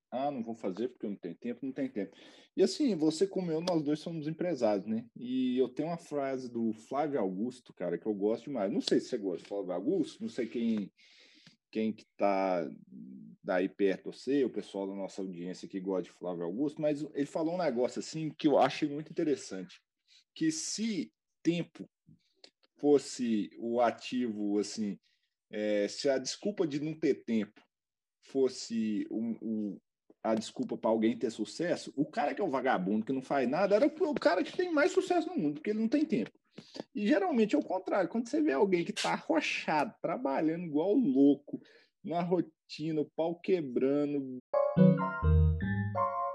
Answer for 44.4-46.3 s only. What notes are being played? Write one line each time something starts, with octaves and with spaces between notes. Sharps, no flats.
C#5 D5 F5 G#5 C6 C#6
D#3 F#3 C#4 B4 C#5
E5 A#5 C6 F6
E2 D#3 A#4
G#2 G3 A6
C#5 F5 A#5 C6 C#6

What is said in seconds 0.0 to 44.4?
Ah, não vou fazer porque eu não tenho tempo, não tem tempo. E assim, você como eu, nós dois somos empresários, né? E eu tenho uma frase do Flávio Augusto, cara, que eu gosto demais. Não sei se você gosta do Flávio Augusto, não sei quem quem que tá daí perto você, o pessoal da nossa audiência que gosta de Flávio Augusto, mas ele falou um negócio assim que eu achei muito interessante, que se tempo fosse o ativo, assim, é, se a desculpa de não ter tempo fosse o, a desculpa para alguém ter sucesso, o cara que é o vagabundo, que não faz nada, era o cara que tem mais sucesso no mundo, porque ele não tem tempo. E geralmente é o contrário. Quando você vê alguém que está arrochado, trabalhando igual louco, na rotina, o pau quebrando,